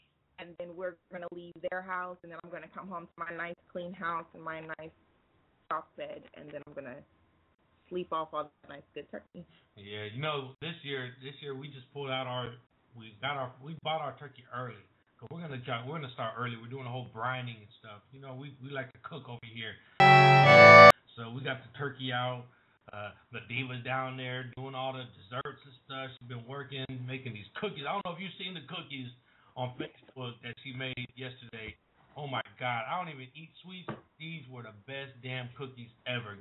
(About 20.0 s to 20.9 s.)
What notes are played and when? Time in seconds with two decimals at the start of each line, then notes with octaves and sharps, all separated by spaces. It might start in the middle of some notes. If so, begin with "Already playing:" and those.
Already playing: C#3 F#3 E5 G5
20.46 A2 E3 D5 F#5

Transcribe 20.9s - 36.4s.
so we got the turkey out. Uh, the diva's down there doing all the desserts and stuff. She's been working, making these cookies. I don't know if you've seen the cookies on Facebook that she made yesterday. Oh my God, I don't even eat sweets. These were the best damn cookies ever.